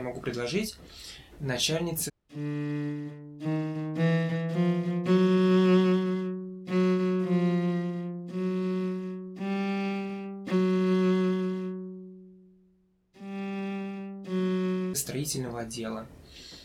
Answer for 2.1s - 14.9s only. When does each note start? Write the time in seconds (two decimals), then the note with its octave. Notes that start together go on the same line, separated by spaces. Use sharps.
2.34 D3
3.42 D#3
3.97 E3
4.51 F3
5.06 F#3
6.68 F#3
7.23 F3
8.31 F#3
9.39 G3
10.48 F#3
13.19 G3
14.27 F#3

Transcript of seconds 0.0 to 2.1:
могу предложить начальнице